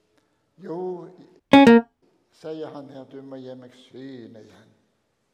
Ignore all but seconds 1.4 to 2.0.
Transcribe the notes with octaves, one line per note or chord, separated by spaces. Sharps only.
C#4
A#3